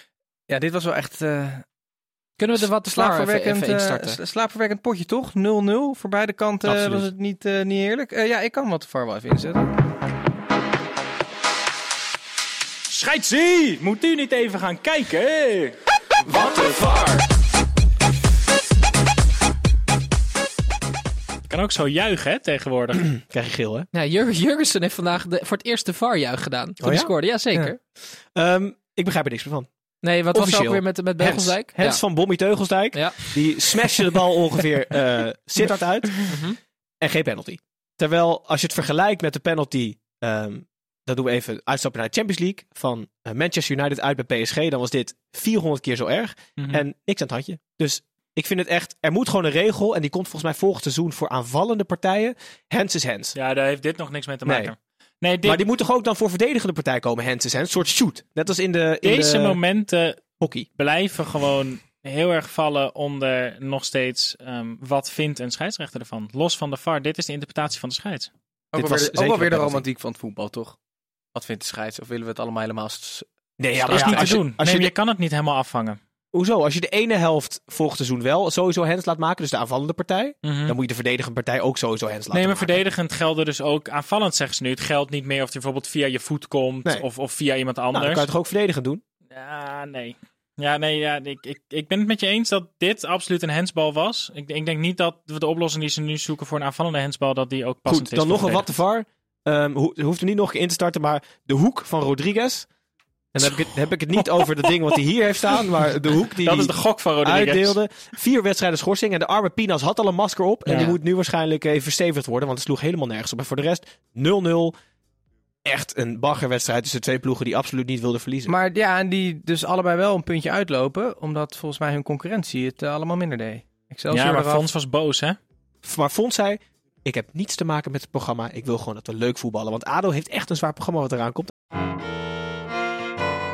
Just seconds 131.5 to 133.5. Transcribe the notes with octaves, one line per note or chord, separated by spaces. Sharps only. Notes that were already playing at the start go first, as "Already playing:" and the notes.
F#2 C#3 E3
E2 A4 A#4
A#3 F4 C5
F#2 D3 B4